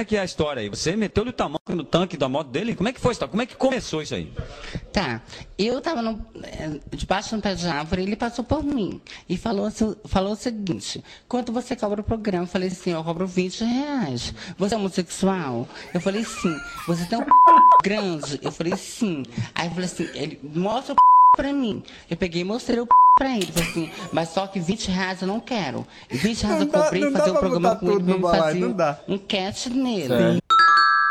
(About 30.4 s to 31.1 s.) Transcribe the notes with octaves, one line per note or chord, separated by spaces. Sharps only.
E6
G#6
D6
G6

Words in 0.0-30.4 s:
que é a história aí? Você meteu-lhe o tamanho no tanque da moto dele? Como é que foi isso? Como é que começou isso aí? Tá, eu tava no, eh, debaixo de um pé de árvore, ele passou por mim e falou, assim- falou o seguinte: quanto você cobra o programa? Eu falei assim: eu cobro 20 reais. Você é homossexual? Eu falei sim. Você tem um grande? Eu falei sim. Aí eu falei assim: ele mostra o pra mim. Eu peguei e mostrei o pra ele. Assim: mas só que 20 reais eu não quero. E 20 reais Não eu dá- não dá fazer um pra programa com ele balaio, fazer um catch nele, Sim,